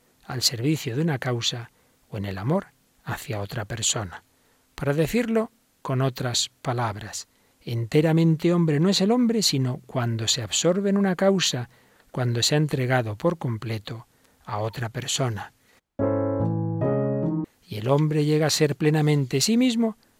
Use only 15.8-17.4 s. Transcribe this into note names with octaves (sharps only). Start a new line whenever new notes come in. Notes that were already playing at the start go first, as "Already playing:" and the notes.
G#2 C#4 E4 A4 C5
A2 E3
C3 G#3 C#4 G#4 D#5
D#3 E3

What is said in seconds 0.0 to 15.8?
al servicio de una causa o en el amor hacia otra persona. Para decirlo con otras palabras, enteramente hombre no es el hombre, sino cuando se absorbe en una causa, cuando se ha entregado por completo a otra persona.